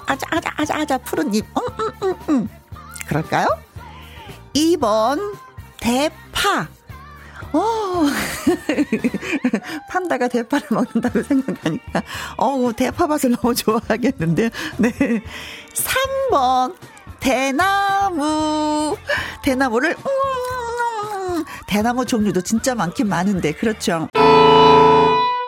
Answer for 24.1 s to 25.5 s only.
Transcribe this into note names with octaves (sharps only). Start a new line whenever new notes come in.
E2 C#3 A4 B4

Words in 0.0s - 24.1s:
아자, 아자, 아자, 아자, 푸른 잎. 음, 음, 음, 음. 그럴까요? 2번, 대파. 어, 판다가 대파를 먹는다고 생각하니까, 어우, 대파 맛을 너무 좋아하겠는데, 네. 3번, 대나무. 대나무를, 음, 대나무 종류도 진짜 많긴 많은데, 그렇죠.